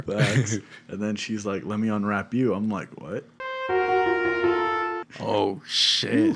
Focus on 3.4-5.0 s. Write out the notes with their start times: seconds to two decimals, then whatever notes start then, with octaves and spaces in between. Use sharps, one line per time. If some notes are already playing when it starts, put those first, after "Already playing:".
Already playing: C5
3.69 F#4 A#4
3.88 F#4
4.06 F4
4.25 F4
4.43 F4 A4